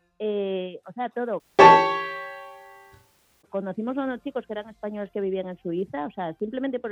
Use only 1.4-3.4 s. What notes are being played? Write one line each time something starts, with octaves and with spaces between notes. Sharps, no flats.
G4 C#5 A5 C#6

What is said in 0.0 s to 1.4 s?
eh, o sea, todo.